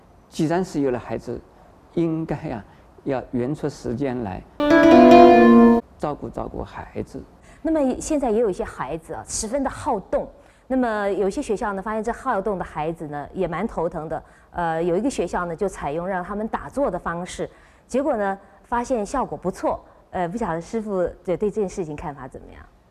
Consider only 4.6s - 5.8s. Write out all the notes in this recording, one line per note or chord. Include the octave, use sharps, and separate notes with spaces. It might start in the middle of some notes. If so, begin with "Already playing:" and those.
Already playing: D4
E4
E4
B3 F4
F4
A#3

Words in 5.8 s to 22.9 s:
照顾照顾孩子。那么现在也有一些孩子啊，十分的好动。那么有些学校呢，发现这好动的孩子呢，也蛮头疼的。呃，有一个学校呢，就采用让他们打坐的方式，结果呢，发现效果不错。呃，不晓得师傅对对这件事情看法怎么样？